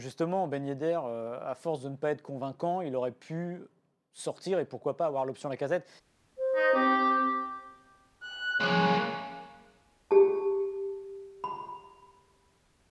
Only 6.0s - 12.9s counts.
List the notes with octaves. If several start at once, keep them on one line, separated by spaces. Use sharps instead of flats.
C5
D#4
C4 G4
F#6
C#3 F3 G#3 A#3 C#4
G4 A5
B5